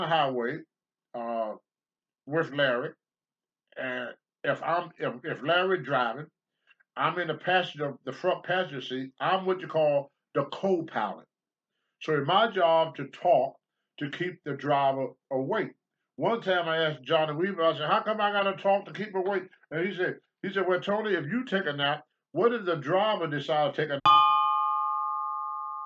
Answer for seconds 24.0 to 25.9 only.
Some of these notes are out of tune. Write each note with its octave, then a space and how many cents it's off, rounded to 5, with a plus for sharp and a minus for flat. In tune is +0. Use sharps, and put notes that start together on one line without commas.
G#5 +40 C6 +35 D#6 -45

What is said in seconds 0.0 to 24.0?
the highway uh, with Larry, and if I'm if, if Larry driving, I'm in the passenger, the front passenger seat. I'm what you call the co-pilot. So it's my job to talk to keep the driver awake. One time I asked Johnny Weaver, I said, "How come I got to talk to keep awake?" And he said, "He said, well, Tony, if you take a nap, what if the driver decide to take a